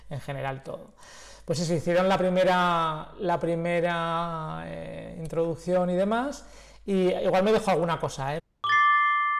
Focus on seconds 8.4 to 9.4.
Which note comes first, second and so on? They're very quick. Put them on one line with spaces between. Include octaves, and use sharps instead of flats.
D6 G7 A6 C7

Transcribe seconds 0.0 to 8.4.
en general todo pues eso, hicieron la primera, la primera eh, introducción y demás. Y igual me dejó alguna cosa, ¿eh?